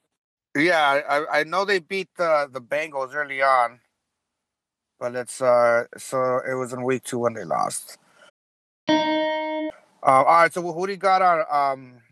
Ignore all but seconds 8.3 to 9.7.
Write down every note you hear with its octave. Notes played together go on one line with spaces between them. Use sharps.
D#4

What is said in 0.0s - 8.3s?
yeah, I, I know they beat the the Bengals early on, but it's uh so it was in week two when they lost.